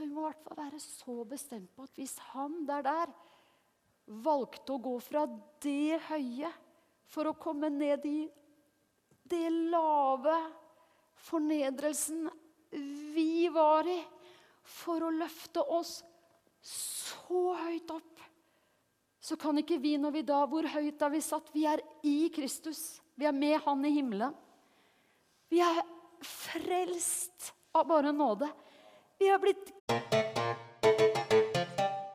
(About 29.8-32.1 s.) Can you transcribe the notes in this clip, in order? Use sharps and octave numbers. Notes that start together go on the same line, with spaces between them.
A#2 A#3
A2 A3
A#2 A#3
A2 A3
A2 A3
A#2 A#3
A2 A3
F3
G3